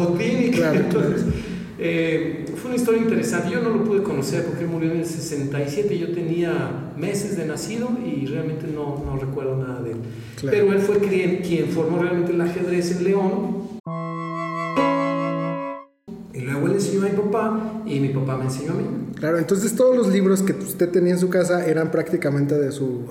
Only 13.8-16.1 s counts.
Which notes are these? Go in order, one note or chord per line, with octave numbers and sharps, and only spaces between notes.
E3 E5 C6 C#6
C#4 B5